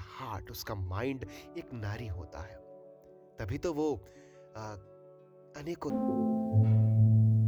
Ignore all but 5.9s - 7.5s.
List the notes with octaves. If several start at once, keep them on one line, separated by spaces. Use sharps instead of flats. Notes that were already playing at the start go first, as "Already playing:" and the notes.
Already playing: A3 C4
A3
A2
A2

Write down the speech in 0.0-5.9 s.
हार्ट उसका माइंड एक नारी होता है। तभी तो वो अनेकों